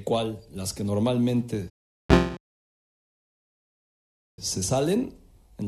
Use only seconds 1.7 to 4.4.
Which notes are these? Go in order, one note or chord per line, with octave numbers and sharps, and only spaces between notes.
C2 C3 F3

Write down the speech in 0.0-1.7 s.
cual las que normalmente